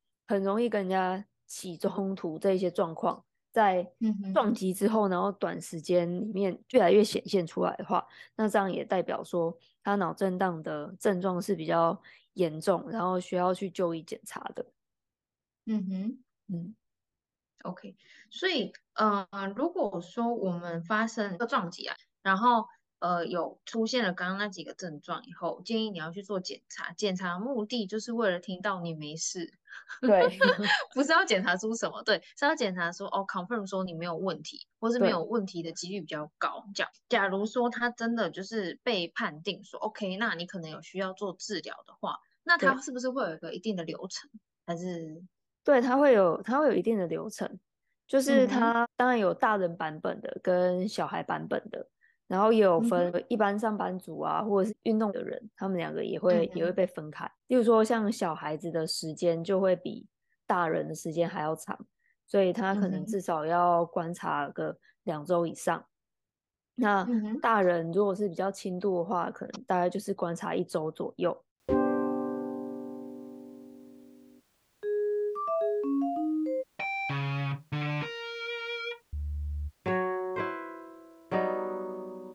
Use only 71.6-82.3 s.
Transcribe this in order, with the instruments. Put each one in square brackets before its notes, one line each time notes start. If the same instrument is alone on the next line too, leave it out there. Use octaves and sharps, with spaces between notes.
[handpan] B3 D4 G4 C5
[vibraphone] G#4
D6
E5
G#4
C#4
F5
D#4
C5
[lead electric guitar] G5
C#3
D3
A#4
[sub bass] D2
[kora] F#3 F#4 C#5
E4 B4 C5
F#3 G3 B3 D#4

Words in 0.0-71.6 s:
很容易跟人家起冲突这一些状况。在撞击之后，然后短时间里面越来越显现出来的话，那这样也代表说他脑震荡的症状是比较严重，然后需要去就医检查的。嗯哼，嗯，OK，所以呃，如果说我们发生一个撞击啊，然后。呃，有出现了刚刚那几个症状以后，建议你要去做检查。检查的目的就是为了听到你没事，对，不是要检查出什么，对，是要检查说哦，confirm 说你没有问题，或是没有问题的几率比较高。假对假如说他真的就是被判定说 OK，那你可能有需要做治疗的话，那他是不是会有一个一定的流程？还是对，他会有他会有一定的流程，就是他、嗯、当然有大人版本的跟小孩版本的。然后也有分一般上班族啊，或者是运动的人，他们两个也会、嗯、也会被分开。例如说，像小孩子的时间就会比大人的时间还要长，所以他可能至少要观察个两周以上。嗯、那大人如果是比较轻度的话，可能大概就是观察一周左右。